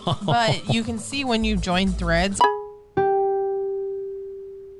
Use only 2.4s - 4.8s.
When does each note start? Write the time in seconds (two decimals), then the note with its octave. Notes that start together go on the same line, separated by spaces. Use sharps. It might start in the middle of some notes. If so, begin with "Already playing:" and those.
2.41 G#4 B5
2.97 G4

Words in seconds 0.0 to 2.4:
but you can see when you join threads